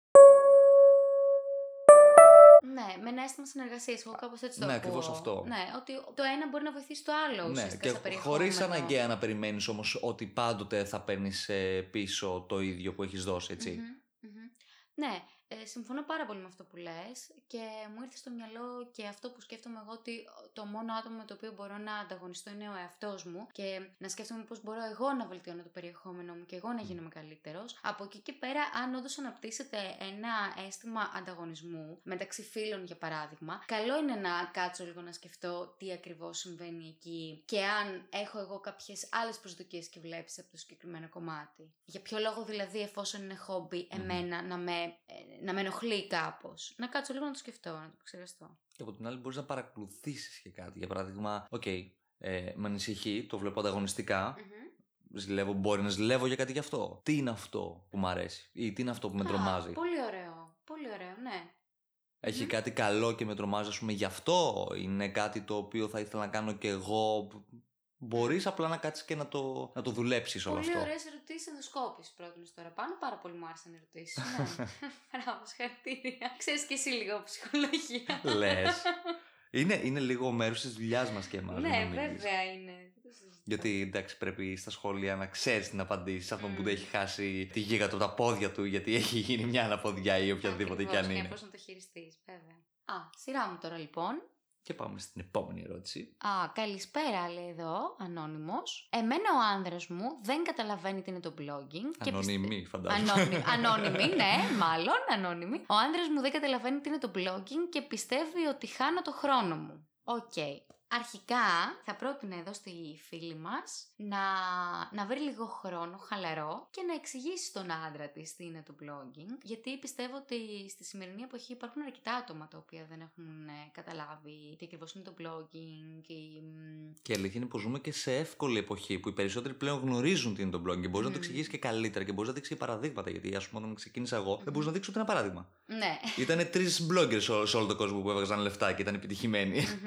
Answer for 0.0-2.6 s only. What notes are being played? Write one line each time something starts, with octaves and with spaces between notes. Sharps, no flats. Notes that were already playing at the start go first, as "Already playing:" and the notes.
C#5
D5
E5